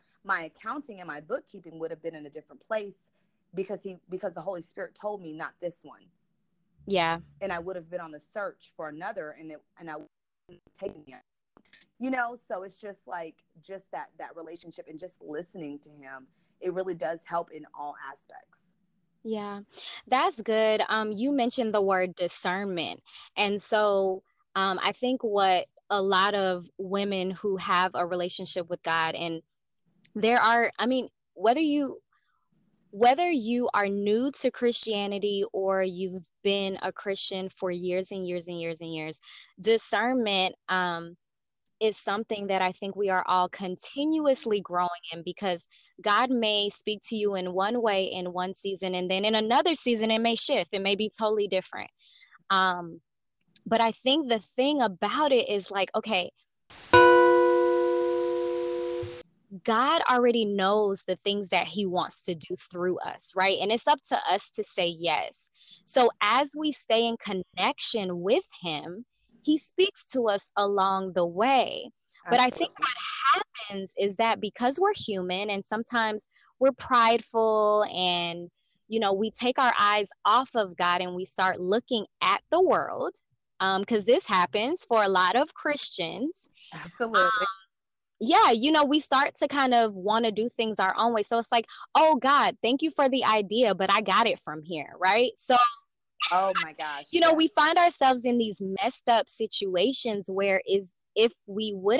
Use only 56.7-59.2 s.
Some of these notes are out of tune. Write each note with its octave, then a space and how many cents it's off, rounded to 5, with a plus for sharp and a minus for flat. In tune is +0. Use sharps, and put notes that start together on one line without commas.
F4 +0 B4 +0